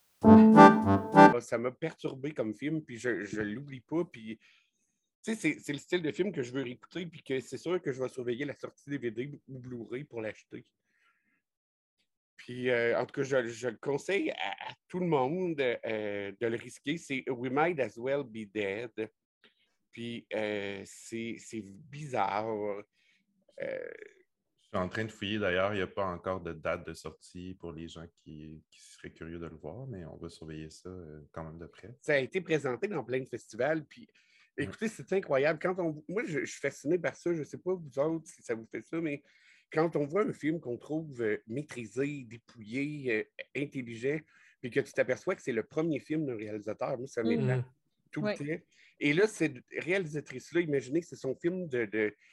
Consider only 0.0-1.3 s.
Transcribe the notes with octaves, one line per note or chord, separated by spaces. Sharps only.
G2 A3
E3 G3 D4 G4
G2
E3 G3 D4 G4